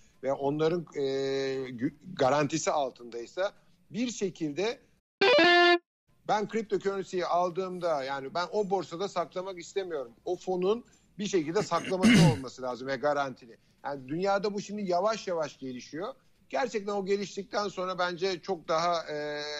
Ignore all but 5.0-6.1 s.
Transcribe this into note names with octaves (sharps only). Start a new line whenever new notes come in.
G4
B4
D5
E4
F4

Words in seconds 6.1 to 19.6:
ben kripto currency'yi aldığımda yani ben o borsada saklamak istemiyorum. O fonun bir şekilde saklaması olması lazım ve garantili. Yani dünyada bu şimdi yavaş yavaş gelişiyor. Gerçekten o geliştikten sonra bence çok daha e,